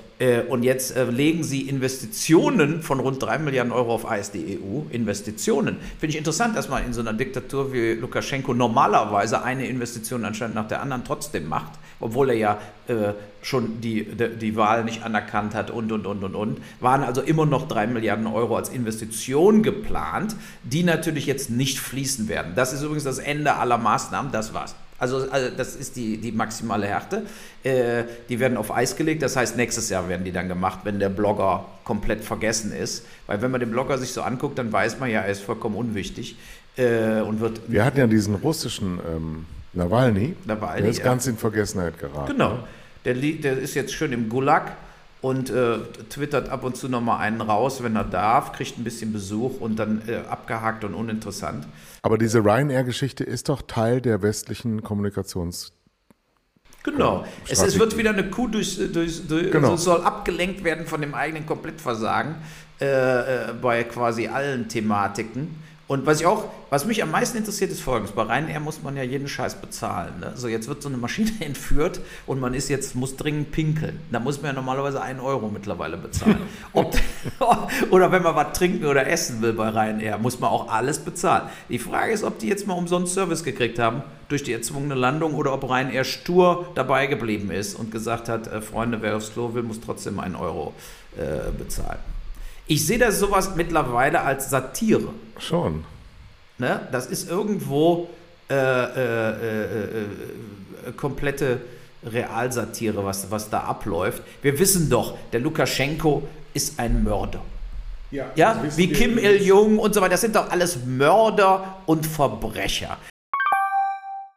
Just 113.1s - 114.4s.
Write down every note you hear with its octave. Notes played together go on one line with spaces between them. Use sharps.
C#6
G6
D6
G5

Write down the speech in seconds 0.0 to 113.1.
äh, und jetzt äh, legen sie Investitionen von rund 3 Milliarden Euro auf Eis, EU. Investitionen. Finde ich interessant, dass man in so einer Diktatur wie Lukaschenko normalerweise eine Investition anscheinend nach der anderen trotzdem macht, obwohl er ja äh, schon die, die, die Wahl nicht anerkannt hat und, und, und, und, und. Waren also immer noch 3 Milliarden Euro als Investition geplant, die natürlich jetzt nicht fließen werden. Das ist übrigens das Ende aller Maßnahmen, das war's. Also, also das ist die, die maximale Härte. Äh, die werden auf Eis gelegt, das heißt, nächstes Jahr werden die dann gemacht, wenn der Blogger komplett vergessen ist. Weil wenn man den Blogger sich so anguckt, dann weiß man ja, er ist vollkommen unwichtig äh, und wird Wir hatten ja diesen russischen ähm, Nawalny. Nawalny, der ist ja. ganz in Vergessenheit geraten. Genau. Der, li- der ist jetzt schön im Gulag und äh, twittert ab und zu nochmal einen raus, wenn er darf, kriegt ein bisschen Besuch und dann äh, abgehakt und uninteressant. Aber diese Ryanair-Geschichte ist doch Teil der westlichen Kommunikations. Genau. Es, es wird wieder eine Kuh durch, durch, durch Genau. also soll abgelenkt werden von dem eigenen Komplettversagen äh, äh, bei quasi allen Thematiken. Und was ich auch, was mich am meisten interessiert, ist folgendes. Bei Ryanair muss man ja jeden Scheiß bezahlen. Ne? So, jetzt wird so eine Maschine entführt und man ist jetzt, muss dringend pinkeln. Da muss man ja normalerweise einen Euro mittlerweile bezahlen. Ob, oder wenn man was trinken oder essen will bei Ryanair, muss man auch alles bezahlen. Die Frage ist, ob die jetzt mal umsonst Service gekriegt haben durch die erzwungene Landung oder ob Ryanair stur dabei geblieben ist und gesagt hat, äh, Freunde, wer aufs Klo will, muss trotzdem einen Euro äh, bezahlen. Ich sehe das sowas mittlerweile als Satire. Schon. Ne? Das ist irgendwo äh, äh, äh, äh komplette Realsatire, was, was da abläuft. Wir wissen doch, der Lukaschenko ist ein Mörder. Ja, ja wie Kim Il-jung und so weiter. Das sind doch alles Mörder und Verbrecher.